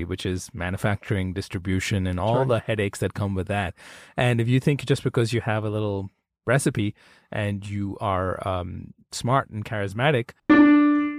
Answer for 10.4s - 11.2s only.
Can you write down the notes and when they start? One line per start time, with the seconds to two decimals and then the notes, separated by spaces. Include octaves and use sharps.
10.50 D4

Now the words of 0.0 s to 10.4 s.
which is manufacturing, distribution, and all right. the headaches that come with that. And if you think just because you have a little recipe and you are um, smart and charismatic,